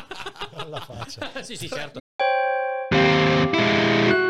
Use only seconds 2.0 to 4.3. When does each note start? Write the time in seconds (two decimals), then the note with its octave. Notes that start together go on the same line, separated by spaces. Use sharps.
2.20 C5 C#5 G5
2.92 D#2 C4 G4 F5
3.54 G#3 E4
4.06 F#4 F#6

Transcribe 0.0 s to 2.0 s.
Alla faccia. sì, sì, certo.